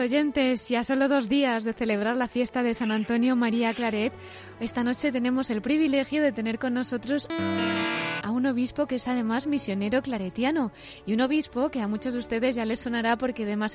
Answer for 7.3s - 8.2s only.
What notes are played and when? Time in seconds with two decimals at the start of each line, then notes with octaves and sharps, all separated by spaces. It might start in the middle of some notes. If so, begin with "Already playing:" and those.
Already playing: E4
7.38 G2
7.58 A#3
7.76 D4
7.95 E3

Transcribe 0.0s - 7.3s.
oyentes, ya solo dos días de celebrar la fiesta de San Antonio María Claret, esta noche tenemos el privilegio de tener con nosotros